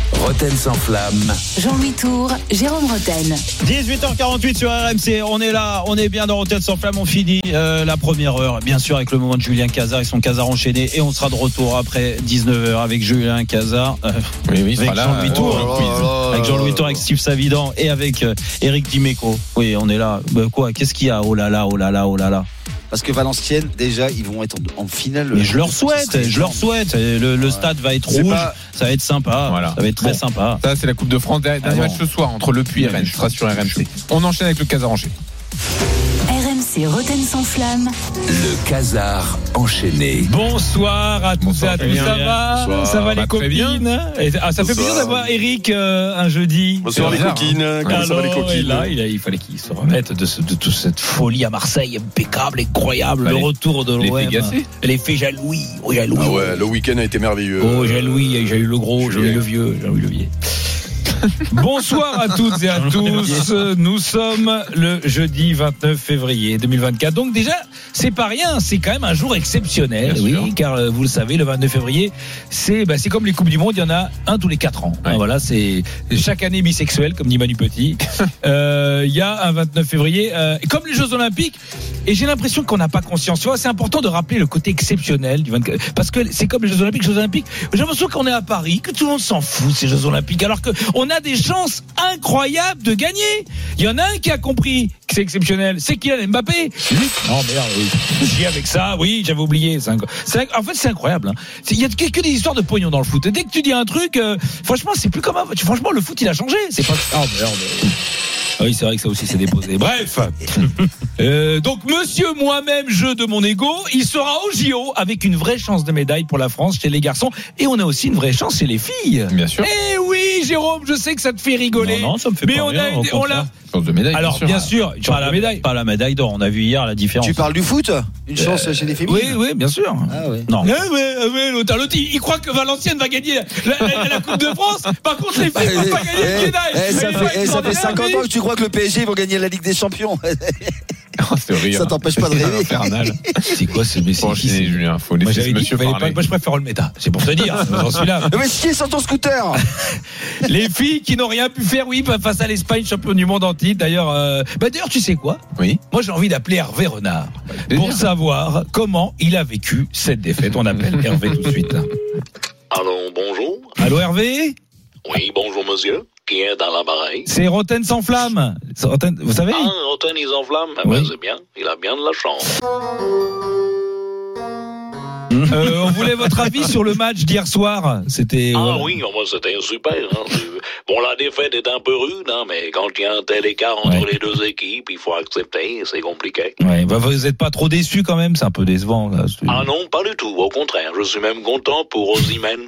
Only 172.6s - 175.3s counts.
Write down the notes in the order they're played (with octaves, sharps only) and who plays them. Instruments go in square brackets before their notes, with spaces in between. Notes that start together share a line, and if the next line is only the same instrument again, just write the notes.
[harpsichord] B3
A#3
G3
D6
G3
A#3
C#3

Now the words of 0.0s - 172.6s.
Roten sans flamme. Jean-Louis Tour, Jérôme Roten. 18h48 sur RMC, on est là, on est bien dans Rotten sans flamme, on finit euh, la première heure, bien sûr avec le moment de Julien Cazard et son Cazard enchaîné, et on sera de retour après 19h avec Julien Cazard, euh, Oui, oui, avec. Jean-Louis euh, Tour, le quiz. avec Jean-Louis Tour, avec Steve Savidan et avec euh, Eric Dimeco. Oui, on est là. Bah, quoi Qu'est-ce qu'il y a? Oh là là, oh là là, oh là là. Parce que Valenciennes, déjà, ils vont être en, en finale. Mais je leur souhaite, je leur souhaite. Le, le stade va être rouge, pas- ça va être sympa, Voilà. ça va être très Bon. sympa. Ça, c'est la Coupe de France. Dernier Ah bon. match ce soir entre Le Puy et Rennes. Ce sera sur RMC. On enchaîne avec le Casaranché. RMC Roten sans flamme. Le casar enchaîné. Bonsoir à tous et à tous, ça va Bonsoir. Ça va Bah, les bien. copines Et- ah, Ça fait plaisir d'avoir Eric euh, un jeudi. Bonsoir les bizarre, coquines. Comment ça va les coquines là, il, a- il fallait qu'il se remette de, ce- de toute cette folie à Marseille, impeccable, incroyable, Bah, le les- retour de l'OM. L'effet Jaloui. Oh, Jaloui. Ah ouais, le week-end a été merveilleux. Oh, Jaloui, j'ai eu le gros, j'ai eu le vieux, j'ai eu le vieux. Bonsoir à toutes et à tous. Nous sommes le jeudi 29 février 2024. Donc déjà, c'est pas rien, c'est quand même un jour exceptionnel. Bien oui, sûr. car euh, vous le savez, le 29 février, c'est bah, c'est comme les coupes du monde, il y en a un tous les quatre ans. Ouais. Ah, Voilà, c'est chaque année bisexuel, comme dit Manu Petit. Euh, Il y a un 29 février, euh, comme les Jeux Olympiques. Et j'ai l'impression qu'on n'a pas conscience. Tu vois, c'est important de rappeler le côté exceptionnel du 24 parce que c'est comme les Jeux Olympiques, les Jeux Olympiques. J'ai l'impression qu'on est à Paris, que tout le monde s'en fout ces Jeux Olympiques, alors que on a des chances incroyables de gagner. Il y en a un qui a compris que c'est exceptionnel, c'est Kylian Mbappé. Non merde, oui. J'y avec ça, oui, j'avais oublié. En fait, c'est incroyable. hein. Il y a que, des histoires de pognon dans le foot. Et dès que tu dis un truc, euh, franchement, c'est plus comme avant. Franchement, le foot, il a changé. C'est pas. Oh merde. Oui, c'est vrai que ça aussi s'est déposé. Bref. Euh, donc, monsieur moi-même, jeu de mon ego, il sera au JO avec une vraie chance de médaille pour la France chez les garçons. Et on a aussi une vraie chance chez les filles. Bien sûr. Eh oui, Jérôme, je sais que ça te fait rigoler. Non, non, ça me fait Mais pas on a, on l'a. de médaille. Alors, bien sûr, tu Pas as la médaille. Pas la médaille d'or. On a vu hier la différence. Tu parles du foot Une chance chez les féminines Oui, oui, bien sûr. Ah. Non. Eh eh ouais, l'autre, l'autre, il, il croit que Valenciennes va gagner la, la- la Coupe de France. Par contre, les filles ne vont pas gagner le Eh, médaille. eh, ça, Mais fait, eh, ça fait extraordinaire, 50 oui. ans que tu crois que le PSG vont gagner la Ligue des Champions. Oh. Ça t'empêche pas de rêver. C'est quoi ce message Julien. Faut Moi, dit monsieur pas- moi, je préfère Olmeta. C'est pour te dire. J'en suis là. Mais qui est sur ton scooter Les filles qui n'ont rien pu faire, oui, face à l'Espagne, champion du monde en titre. D'ailleurs, euh, bah, d'ailleurs, tu sais quoi? Oui. Moi, j'ai envie d'appeler Hervé Renard pour savoir comment il a vécu cette défaite. On appelle Hervé tout de suite. Allô, bonjour. Allô, Hervé? Oui, bonjour, monsieur. Qui est dans l'appareil C'est Roten sans flamme. Roten- vous savez? Ah, Rotten, ils enflamment. Eh Oui. ben, c'est bien. Il a bien de la chance.